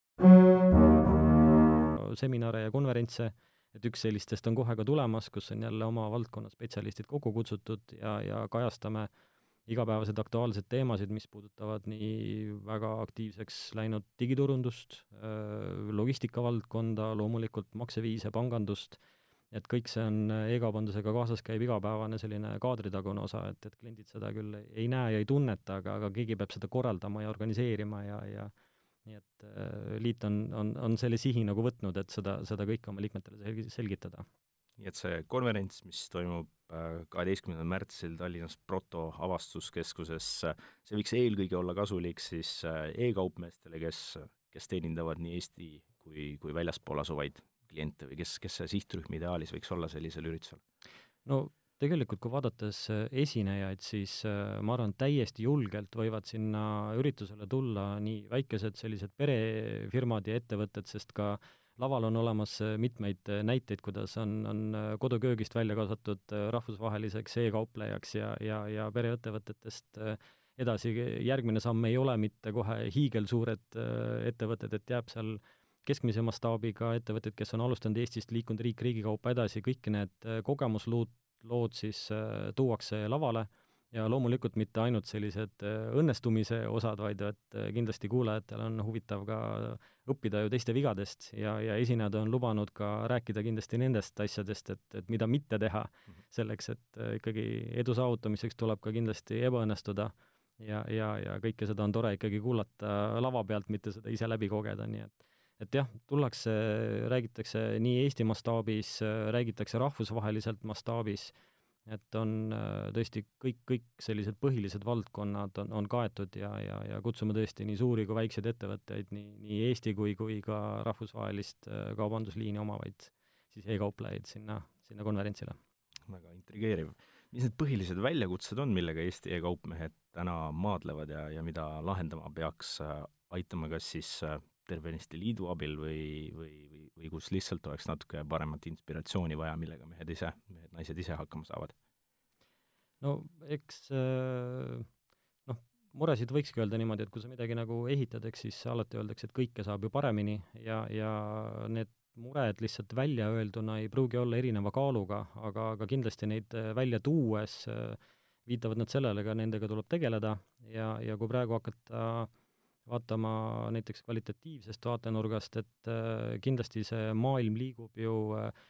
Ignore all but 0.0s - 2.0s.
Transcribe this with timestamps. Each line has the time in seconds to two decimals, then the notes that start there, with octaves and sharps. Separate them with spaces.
0.21 F#3
0.74 D#2
1.07 D#2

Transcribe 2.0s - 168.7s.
seminare ja konverentse, et üks sellistest on kohe ka tulemas, kus on jälle oma valdkonna spetsialistid kokku kutsutud ja, ja kajastame igapäevaseid aktuaalseid teemasid, mis puudutavad nii väga aktiivseks läinud digiturundust, logistikavaldkonda, loomulikult makseviise, pangandust, et kõik see on e-kaubandusega kaasas käiv igapäevane selline kaadritagune osa, et, et kliendid seda küll ei näe ja ei tunneta, aga, aga keegi peab seda korraldama ja organiseerima ja, ja nii et äh, liit on, on, on selle sihi nagu võtnud, et seda, seda kõike oma liikmetele selgi-, selgitada. nii et see konverents, mis toimub äh, kaheteistkümnendal märtsil Tallinnas Proto avastuskeskuses, see võiks eelkõige olla kasulik siis äh, e-kaupmeestele, kes, kes teenindavad nii Eesti kui, kui väljaspool asuvaid kliente või kes, kes see sihtrühm ideaalis võiks olla sellisel üritusel? no tegelikult kui vaadates äh, esinejaid, siis äh, ma arvan, täiesti julgelt võivad sinna üritusele tulla nii väikesed sellised perefirmad ja ettevõtted, sest ka laval on olemas äh, mitmeid näiteid, kuidas on, on koduköögist välja kasvatud rahvusvaheliseks e-kauplejaks ja, ja, ja pereettevõtetest edasi, järgmine samm ei ole mitte kohe hiigelsuured ettevõtted, et jääb seal keskmise mastaabiga ettevõtted, kes on alustanud Eestist, liikunud riik riigi kaupa edasi, kõik need kogemusluud lood siis äh, tuuakse lavale ja loomulikult mitte ainult sellised äh, õnnestumise osad, vaid et äh, kindlasti kuulajatel on huvitav ka õppida ju teiste vigadest ja, ja esinejad on lubanud ka rääkida kindlasti nendest asjadest, et, et mida mitte teha -hmm. selleks et ikkagi edu saavutamiseks tuleb ka kindlasti ebaõnnestuda ja, ja, ja kõike seda on tore ikkagi kuulata lava pealt, mitte seda ise läbi kogeda, nii et et jah, tullakse, räägitakse nii Eesti mastaabis, räägitakse rahvusvaheliselt mastaabis, et on äh, tõesti kõik, kõik sellised põhilised valdkonnad on, on kaetud ja, ja, ja kutsume tõesti nii suuri kui väikseid ettevõtteid, nii, nii Eesti kui, kui ka rahvusvahelist äh, kaubandusliini omavaid siis e-kauplejaid sinna, sinna konverentsile. väga intrigeeriv. mis need põhilised väljakutsed on, millega Eesti e-kaupmehed täna maadlevad ja, ja mida lahendama peaks, äh, aitama kas siis terve Eesti Liidu abil või, või, või, või kus lihtsalt oleks natuke paremat inspiratsiooni vaja, millega mehed ise, mehed-naised ise hakkama saavad? no eks äh, noh, muresid võikski öelda niimoodi, et kui sa midagi nagu ehitad, eks siis alati öeldakse, et kõike saab ju paremini ja, ja need mured lihtsalt välja öelduna ei pruugi olla erineva kaaluga, aga, aga kindlasti neid äh, välja tuues äh, viitavad nad sellele, ka nendega tuleb tegeleda ja, ja kui praegu hakata äh, vaatama näiteks kvalitatiivsest vaatenurgast, et äh, kindlasti see maailm liigub ju äh,